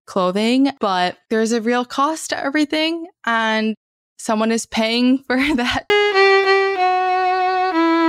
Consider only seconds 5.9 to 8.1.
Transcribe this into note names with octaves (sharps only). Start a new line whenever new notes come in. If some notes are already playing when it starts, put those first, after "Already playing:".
Already playing: G#4
G4
G4
F#4
E4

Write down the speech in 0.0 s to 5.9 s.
clothing, but there's a real cost to everything. And someone is paying for that